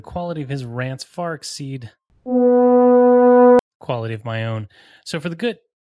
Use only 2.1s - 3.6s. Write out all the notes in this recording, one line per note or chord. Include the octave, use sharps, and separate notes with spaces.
B3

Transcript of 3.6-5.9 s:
quality of my own. So, for the good,